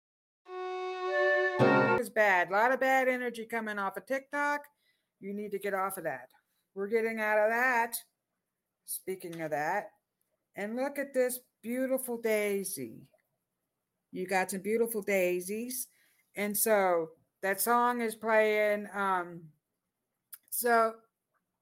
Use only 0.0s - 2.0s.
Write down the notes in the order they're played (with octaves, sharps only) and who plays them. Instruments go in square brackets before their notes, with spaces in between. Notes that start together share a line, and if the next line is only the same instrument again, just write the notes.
[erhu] F#4
[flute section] D5
[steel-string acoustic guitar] C#3 G#3 C4 [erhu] F#4 [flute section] A#4 A5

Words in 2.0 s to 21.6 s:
is bad. A lot of bad energy coming off of TikTok. You need to get off of that. We're getting out of that. Speaking of that, and look at this beautiful daisy. You got some beautiful daisies. And so that song is playing. Um, so